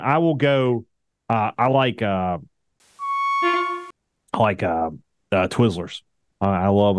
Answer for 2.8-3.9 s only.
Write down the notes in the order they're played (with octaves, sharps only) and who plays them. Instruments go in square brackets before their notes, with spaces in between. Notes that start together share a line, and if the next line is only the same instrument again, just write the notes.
[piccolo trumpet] C#6
[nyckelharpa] F4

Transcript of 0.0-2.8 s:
I will go. Uh, I like. Uh,